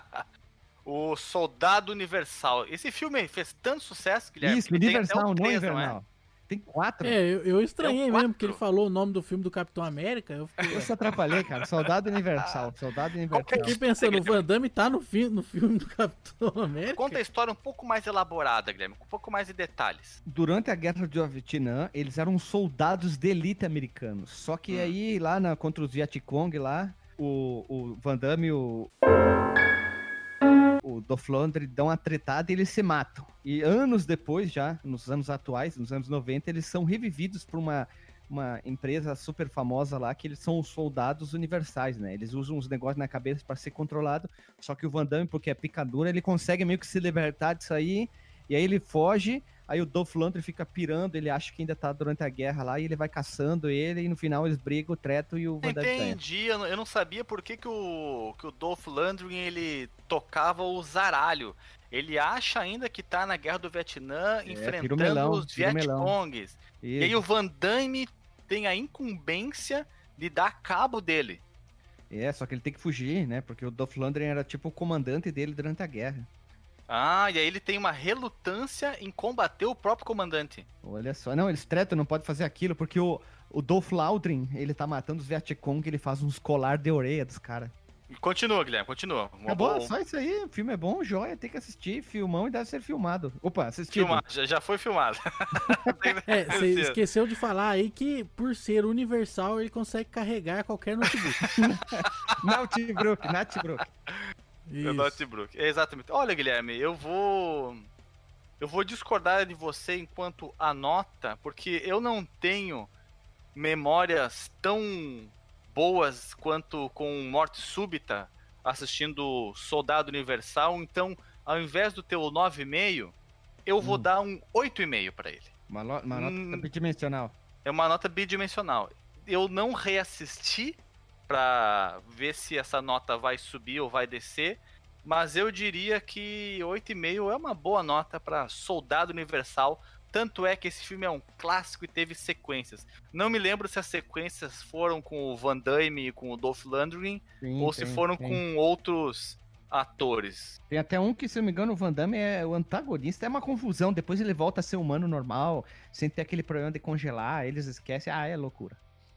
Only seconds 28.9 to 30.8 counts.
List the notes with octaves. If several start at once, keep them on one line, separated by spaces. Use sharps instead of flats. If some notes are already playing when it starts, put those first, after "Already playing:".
F1 C5
G#6 C#7
C#4